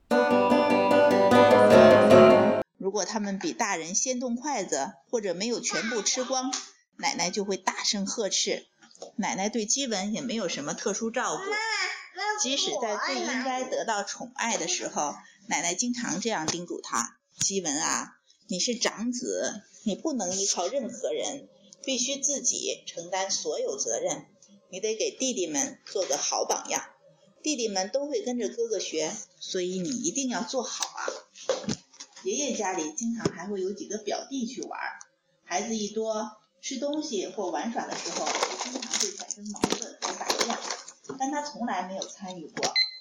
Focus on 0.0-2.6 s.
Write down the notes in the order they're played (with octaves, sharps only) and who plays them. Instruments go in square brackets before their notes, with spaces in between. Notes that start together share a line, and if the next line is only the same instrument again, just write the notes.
[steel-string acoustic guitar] B3 D4
G3
B3 D4
G3
B3 D4
G3
B3 D4
G#2
D#3 F#3 A3 C4
G#2
D#3 F#3 A3 C4
G#2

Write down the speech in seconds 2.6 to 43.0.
如果他们比大人先动筷子，或者没有全部吃光，奶奶就会大声呵斥。奶奶对基文也没有什么特殊照顾，即使在最应该得到宠爱的时候，奶奶经常这样叮嘱他。基文啊，你是长子，你不能依靠任何人，必须自己承担所有责任。你得给弟弟们做个好榜样，弟弟们都会跟着哥哥学，所以你一定要做好啊。爷爷家里经常还会有几个表弟去玩，孩子一多，吃东西或玩耍的时候，经常会产生矛盾和打架，但他从来没有参与过，